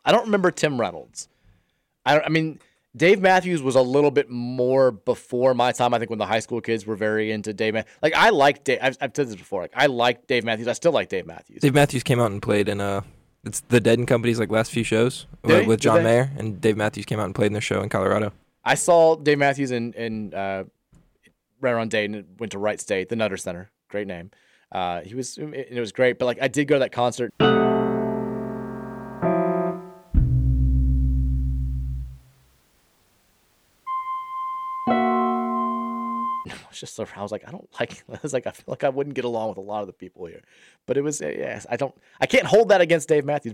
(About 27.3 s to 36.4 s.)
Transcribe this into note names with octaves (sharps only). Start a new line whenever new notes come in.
B1 C3 A3 F#5 D#6
F3 F#3 E4
B1 C3
C6
A#3 F#4 E5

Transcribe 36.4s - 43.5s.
and I was just I was like I don't like I was like I feel like I wouldn't get along with a lot of the people here, but it was uh, yes I don't I can't hold that against Dave Matthews.